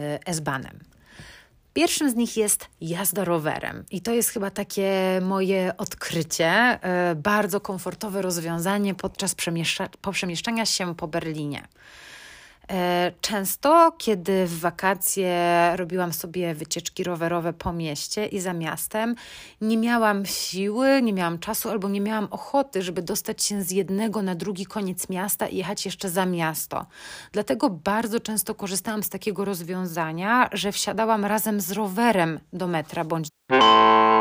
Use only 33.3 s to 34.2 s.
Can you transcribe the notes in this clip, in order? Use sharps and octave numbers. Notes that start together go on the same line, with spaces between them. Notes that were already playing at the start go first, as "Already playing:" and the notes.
C3
A2 C6